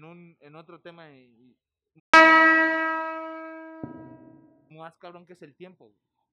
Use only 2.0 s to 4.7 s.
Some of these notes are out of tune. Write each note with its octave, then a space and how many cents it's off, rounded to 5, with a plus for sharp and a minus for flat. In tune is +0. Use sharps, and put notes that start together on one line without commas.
E4 -45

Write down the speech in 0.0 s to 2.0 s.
un en otro tema y- y